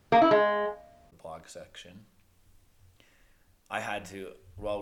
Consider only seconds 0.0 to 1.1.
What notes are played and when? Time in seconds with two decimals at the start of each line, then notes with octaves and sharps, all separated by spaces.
0.12 A#3
0.22 E4
0.31 G#3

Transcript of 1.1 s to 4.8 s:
blog section. I had to, while